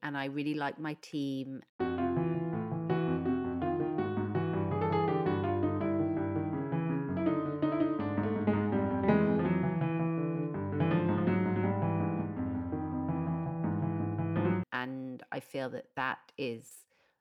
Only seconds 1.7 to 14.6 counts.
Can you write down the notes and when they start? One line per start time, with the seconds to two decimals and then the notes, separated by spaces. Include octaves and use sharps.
1.79 F2 F#4
1.98 C3 F4
2.16 E3
2.35 E3
2.53 A2
2.71 E3
2.90 E3 F#4
3.07 F2
3.25 C3 F#4
3.44 F2
3.62 D#3 F4
3.80 D#3
3.98 G#2 F#4
4.17 G#2
4.35 E3 F#4
4.53 G2
4.71 E3 G#4
4.81 A4
4.90 E3 G#4
5.08 D3 G4
5.26 G2 F#4
5.44 G2 F4
5.62 D3 D#4
5.80 G2 E4
5.99 D#3
6.17 G2
6.36 D#3
6.53 C#3
6.72 E3
6.89 C#3
7.08 F#2
7.17 E4
7.26 D3 D#4
7.45 D3
7.62 D3 D#4
7.72 E4
7.80 D3 D#4
7.99 G#2 D4
8.17 G#2
8.23 A3
8.36 G#2
8.47 G#3
8.53 G#2
8.72 F2 G3
8.91 F2
9.03 G3
9.08 E3 G#3
9.27 F2
9.39 F3
9.44 E3 F#3
9.63 E3
9.81 E3
9.99 E3
10.17 D3
10.35 D3
10.54 G2
10.72 D3
10.80 E3
10.91 G#2 F3
11.09 G#2
11.18 F3
11.27 G#2 F#3
11.45 G#2
11.56 F#3
11.63 G#2 G3
11.82 E3
12.00 G#2
12.19 G#2
12.36 F2
12.55 F2
12.72 D#3
12.91 F2
13.08 E3
13.27 E3
13.46 E3
13.64 G#2
13.82 E3
14.00 G#2
14.18 E3
14.36 G#2 F3
14.45 F#3